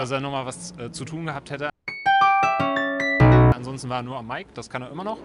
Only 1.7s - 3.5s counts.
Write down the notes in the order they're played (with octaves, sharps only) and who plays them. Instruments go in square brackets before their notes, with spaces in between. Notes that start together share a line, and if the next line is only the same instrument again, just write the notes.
[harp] C#7
G5
D6
E5
C#4
A6
B6
B1
F#4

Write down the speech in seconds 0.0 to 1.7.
dass er nochmal was äh, zu tun gehabt hätte.